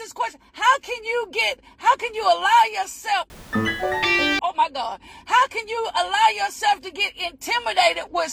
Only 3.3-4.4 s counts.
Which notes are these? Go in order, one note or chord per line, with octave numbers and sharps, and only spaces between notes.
A2 D#6 A6
G#6 B6 F#7
F#4 D5
A5 A#6
F4 G4
D4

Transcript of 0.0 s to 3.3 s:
this question. How can you get, how can you allow yourself,